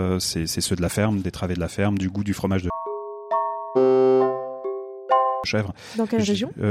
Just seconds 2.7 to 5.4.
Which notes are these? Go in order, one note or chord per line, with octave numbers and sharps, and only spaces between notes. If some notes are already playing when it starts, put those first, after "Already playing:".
Already playing: E5 A#5 C#6
G#4
E5 A#5 C#6
C3 G4
C5 E5 G5 C6
G4
C5 E5 G5 C6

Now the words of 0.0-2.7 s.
c'est ceux de la ferme, des travées de la ferme, du goût du fromage de